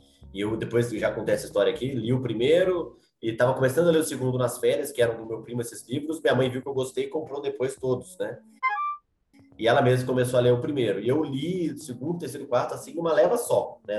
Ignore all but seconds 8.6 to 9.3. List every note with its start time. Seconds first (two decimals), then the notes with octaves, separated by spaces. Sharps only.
8.63 C6
8.69 G#5
8.75 D6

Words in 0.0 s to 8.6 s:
E eu, depois já acontece a história aqui, li o primeiro, e estava começando a ler o segundo nas férias, que eram do meu primo esses livros. Minha mãe viu que eu gostei e comprou depois todos, né?